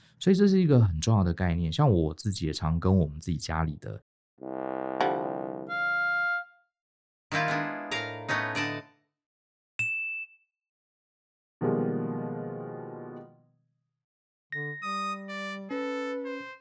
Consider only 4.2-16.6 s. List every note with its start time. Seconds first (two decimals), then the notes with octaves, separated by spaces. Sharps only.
4.41 C2
5.00 D3 F3 G3
5.69 F5
7.32 D#3 G3 A#3 E4 F4
7.48 G#3 B3 D4
7.91 A2 A#4 F5 A#5
8.28 A2 A3 B3 C#4 D#4
8.55 D3 D5 D#5 A5
9.79 E7
11.61 B2 D#3 F3 G3 G#3 A#3
14.52 D3 A#6
14.83 G3 D#6
15.28 D5
15.71 C#4 A4 B4
16.25 C5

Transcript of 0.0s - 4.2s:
所以这是一个很重要的概念。像我自己也常跟我们自己家里的